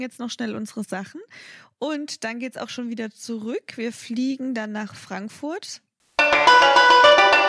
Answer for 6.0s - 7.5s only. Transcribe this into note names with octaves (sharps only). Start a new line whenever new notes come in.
D4
D3
B4
C#4
B4
B4
D5
G4
D4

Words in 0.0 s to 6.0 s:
jetzt noch schnell unsere Sachen und dann geht's auch schon wieder zurück. Wir fliegen dann nach Frankfurt.